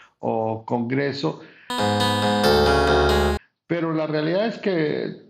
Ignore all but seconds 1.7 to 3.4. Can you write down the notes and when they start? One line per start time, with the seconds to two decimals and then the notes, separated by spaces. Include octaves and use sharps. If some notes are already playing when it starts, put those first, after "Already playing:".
Already playing: B3
1.79 G#2
2.00 B3
2.22 G#2
2.44 D2 A4
2.66 C#3
2.88 D2
3.09 G#3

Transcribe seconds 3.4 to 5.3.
pero la realidad es que